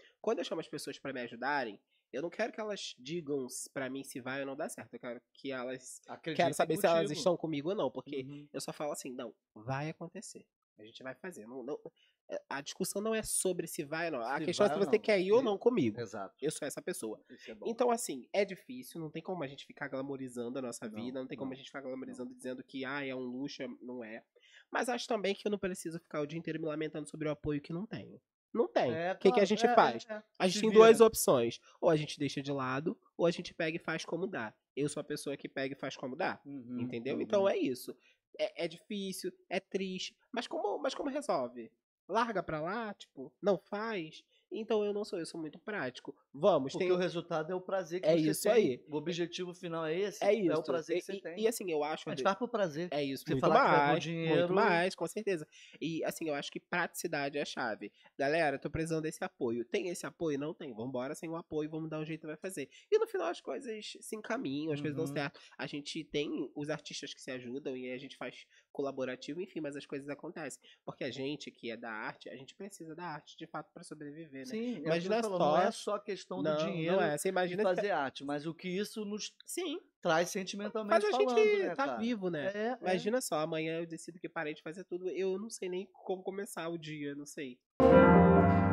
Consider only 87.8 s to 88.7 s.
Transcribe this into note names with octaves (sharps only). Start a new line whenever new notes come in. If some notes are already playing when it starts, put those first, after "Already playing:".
Already playing: D#2 D#3 C4
G3 C4
F2 F3
G3
G2